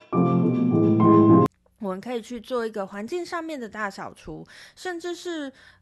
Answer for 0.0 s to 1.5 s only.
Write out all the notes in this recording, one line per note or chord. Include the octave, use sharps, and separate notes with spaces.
C3 F3 A3 D6
B2 A3
A2 E3 G#3
A2 E3 G#3 C6
C3 F3 G#3